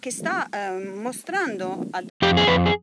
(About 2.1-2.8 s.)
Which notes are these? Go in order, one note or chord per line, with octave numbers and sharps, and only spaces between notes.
F2 G4
G#4
F2 B4
G#4